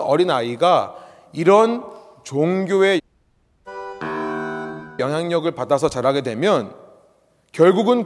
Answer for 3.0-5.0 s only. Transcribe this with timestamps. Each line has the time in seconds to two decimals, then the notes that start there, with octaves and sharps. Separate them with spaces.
3.66 G3 B4
4.01 D#2 E4 F#5 G5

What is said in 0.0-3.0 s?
어린 아이가 이런 종교의